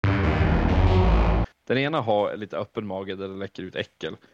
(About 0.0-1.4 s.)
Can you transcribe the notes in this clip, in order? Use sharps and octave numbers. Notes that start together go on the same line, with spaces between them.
G2
D#2
E1
F#2
F#3
A1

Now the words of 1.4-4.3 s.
Den ena har lite öppen mage där det läcker ut äckel